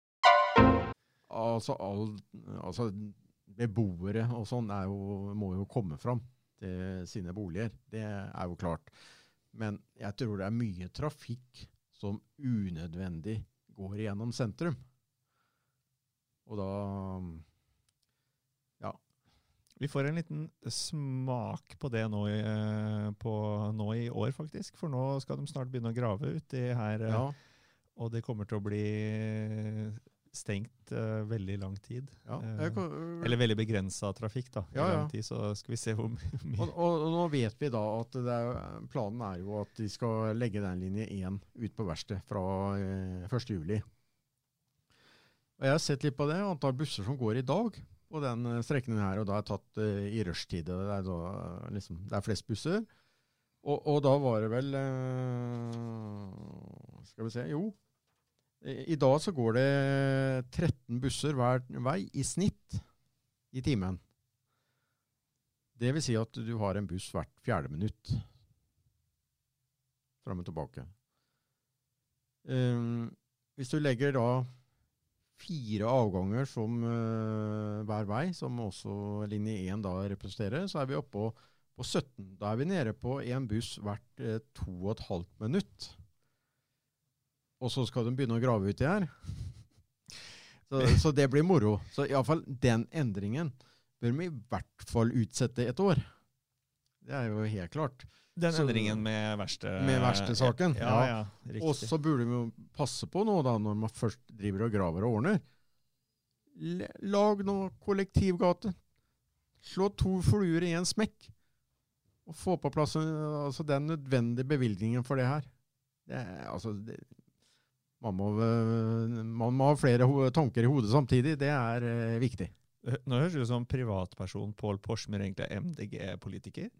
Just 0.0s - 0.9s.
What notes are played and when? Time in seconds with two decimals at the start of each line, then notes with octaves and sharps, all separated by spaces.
0.23 D5 F5 F#5 B5 C6
0.56 A1 E2 A2 C4 F4 A#4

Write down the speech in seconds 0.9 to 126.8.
Altså, all, altså beboere og sånn er jo, må jo komme fram til sine boliger. Det er jo klart. Men jeg tror det er mye trafikk som unødvendig går gjennom sentrum. Og da Ja. Vi får en liten smak på det nå i, eh, på, nå i år, faktisk. For nå skal de snart begynne å grave uti her. eh, ja, Og det kommer til å bli stengt uh, veldig lang tid. ja. Eh, kan- Eller veldig begrensa trafikk, da. I Ja, ja. lang tid, så skal vi se hvor mye Og, og, nå vet vi da at er, planen er jo at de skal legge den linje én ut på verkstedet fra uh, 1. juli. Og jeg har sett litt på det, antall busser som går i dag på den eh, strekningen her, og da er tatt uh, i rushtid. Det eh, liksom, det er flest busser. Og, og da var det vel eh, Skal vi se Jo. I dag så går det 13 busser hver vei i snitt i timen. Det vil si at du har en buss hvert fjerde minutt. Fram og tilbake. Um, hvis du legger da fire avganger som uh, hver vei, som også linje 1 da representerer, så er vi oppe på, på 17. Da er vi nede på en buss hvert og et halvt minutt. Og så skal de begynne å grave uti her. Så, så det blir moro. Så iallfall den endringen bør vi i hvert fall utsette et år. Det er jo helt klart. Den Så- endringen med verste Med verkstedsaken, Ja, ja. ja. Og så burde vi jo passe på nå, da, når man først driver og graver og ordner. Lag noe kollektivgate. Slå to fluer i en smekk. Og få på plass altså, den nødvendige bevilgningen for det her. Det er, altså, det, man, må, man må ha flere tanker i hodet samtidig. Det er eh, viktig. Nå høres det ut som privatperson Pål Porsmer egentlig er MDG-politiker.